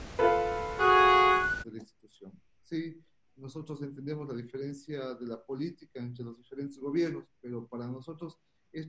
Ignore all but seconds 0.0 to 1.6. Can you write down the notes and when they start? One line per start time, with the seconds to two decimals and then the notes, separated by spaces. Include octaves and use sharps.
0.19 F4 A4 B4
0.80 F#4 G#4 F#6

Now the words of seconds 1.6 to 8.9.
de la institución. ¿sí? Nosotros entendemos la diferencia de la política entre los diferentes gobiernos, pero para nosotros es